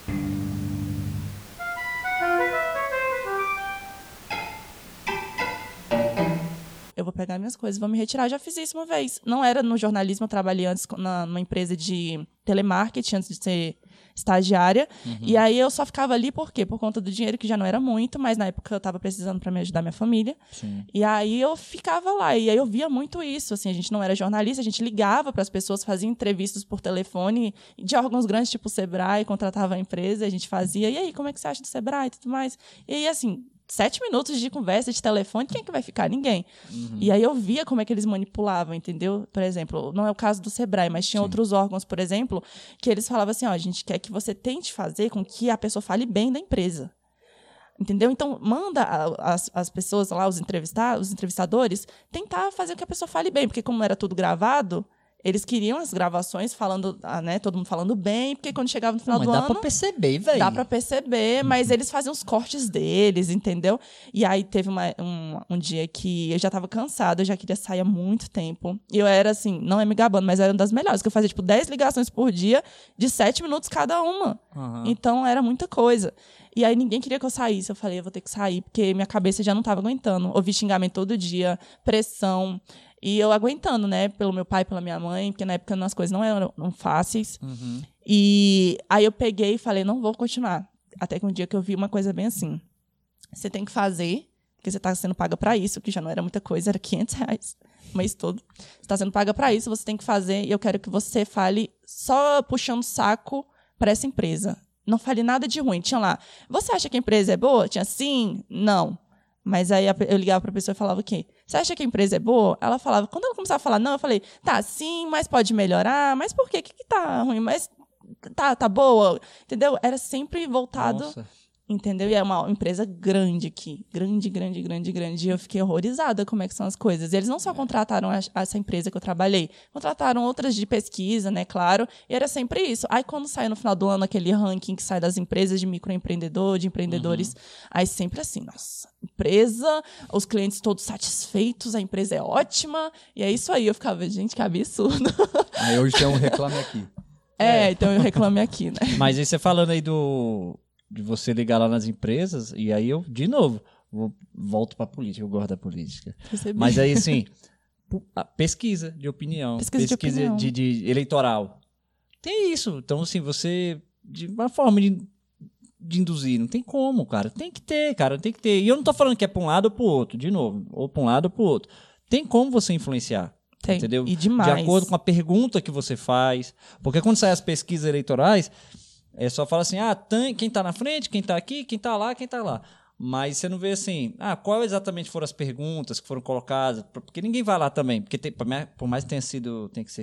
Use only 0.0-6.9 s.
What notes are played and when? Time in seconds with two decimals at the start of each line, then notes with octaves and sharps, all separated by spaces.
0.08 D1 G2 G#3 D4
1.59 F5
1.76 B5
2.04 F#5
2.21 F4
2.39 B4
2.53 E5
2.75 C#5
2.91 C5
3.11 B4
3.25 G4
3.38 D6
3.56 G5
4.31 A4 F5 G#5
5.07 G4 A5 B5 D6
5.38 B4 F5 A5 B5
5.91 A#2 D3 D4
6.17 D#3 E3 G3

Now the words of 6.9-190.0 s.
Eu vou pegar minhas coisas, vou me retirar. Já fiz isso uma vez. Não era no jornalismo, eu trabalhei antes na, numa empresa de telemarketing, antes de ser estagiária. Uhum. E aí eu só ficava ali por quê? Por conta do dinheiro, que já não era muito, mas na época eu estava precisando para me ajudar minha família. Sim. E aí eu ficava lá. E aí eu via muito isso. Assim, a gente não era jornalista, a gente ligava para as pessoas, fazia entrevistas por telefone de órgãos grandes, tipo o Sebrae, contratava a empresa, a gente fazia. E aí, como é que você acha do Sebrae e tudo mais? E aí, assim, sete minutos de conversa de telefone, quem é que vai ficar? Ninguém. Uhum. E aí eu via como é que eles manipulavam, entendeu? Por exemplo, não é o caso do Sebrae, mas tinha Sim. outros órgãos, por exemplo, que eles falavam assim, ó, a gente quer que você tente fazer com que a pessoa fale bem da empresa. Entendeu? Então, manda as, as pessoas lá, os, entrevistar, os entrevistadores, tentar fazer com que a pessoa fale bem, porque como era tudo gravado, eles queriam as gravações falando, ah, né, todo mundo falando bem, porque quando chegava no final não, do dá ano. Dá pra perceber, velho. Dá pra perceber, mas eles faziam os cortes deles, entendeu? E aí teve uma, um, um dia que eu já tava cansada, eu já queria sair há muito tempo. E eu era assim, não é me gabando, mas era uma das melhores, que eu fazia tipo 10 ligações por dia, de 7 minutos cada uma. Uhum. Então era muita coisa. E aí ninguém queria que eu saísse. Eu falei, eu vou ter que sair, porque minha cabeça já não tava aguentando. Ouvi xingamento todo dia, pressão. E eu aguentando, né? Pelo meu pai, pela minha mãe, porque na época as coisas não eram fáceis. Uhum. E aí eu peguei e falei, não vou continuar. Até que um dia que eu vi uma coisa bem assim. Você tem que fazer, porque você está sendo paga para isso, que já não era muita coisa, era 500 reais. o mês todo. Você está sendo paga para isso, você tem que fazer. E eu quero que você fale só puxando saco para essa empresa. Não fale nada de ruim. Tinha lá, você acha que a empresa é boa? Tinha sim, não. Mas aí eu ligava para a pessoa e falava o quê? Você acha que a empresa é boa? Ela falava, quando ela começava a falar não, eu falei, tá, sim, mas pode melhorar, mas por quê? O que, que tá ruim? Mas tá, tá boa, entendeu? Era sempre voltado Nossa. Entendeu? E é uma empresa grande aqui. Grande, grande, grande, grande. E eu fiquei horrorizada como é que são as coisas. E eles não só contrataram a, essa empresa que eu trabalhei, contrataram outras de pesquisa, né, claro. E era sempre isso. Aí quando sai no final do ano aquele ranking que sai das empresas de microempreendedor, de empreendedores, uhum. aí sempre assim, nossa, empresa, os clientes todos satisfeitos, a empresa é ótima. E é isso aí. Eu ficava, gente, que absurdo. Aí hoje tem um reclame aqui. É, é. então eu reclame aqui, né? Mas aí você falando aí do de você ligar lá nas empresas, e aí eu, de novo, vou, volto pra política, eu gosto da política. Percebi. Mas aí, assim, pesquisa de opinião, pesquisa, pesquisa de, opinião. De, de, eleitoral. Tem isso. Então, assim, você, de uma forma de, de induzir, não tem como, cara. Tem que ter, cara, tem que ter. E eu não tô falando que é pra um lado ou pro outro, de novo, ou pra um lado ou pro outro. Tem como você influenciar. Tem. Entendeu? E demais. De acordo com a pergunta que você faz. Porque quando saem as pesquisas eleitorais, é só fala assim, ah, quem tá na frente, quem tá aqui, quem tá lá, quem tá lá. Mas você não vê assim, ah, qual exatamente foram as perguntas que foram colocadas? Porque ninguém vai lá também, porque tem, por mais que tenha sido, tem que ser